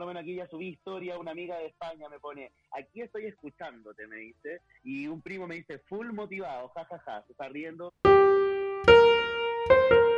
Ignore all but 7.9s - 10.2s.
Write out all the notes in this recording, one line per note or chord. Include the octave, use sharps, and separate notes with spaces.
G4
A#4
C5
A#4